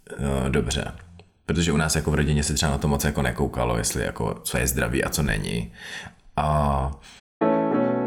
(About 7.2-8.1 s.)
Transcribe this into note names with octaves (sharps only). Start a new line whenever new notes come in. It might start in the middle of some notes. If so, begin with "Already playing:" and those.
E3 A3 C#4
B2 A3 C#4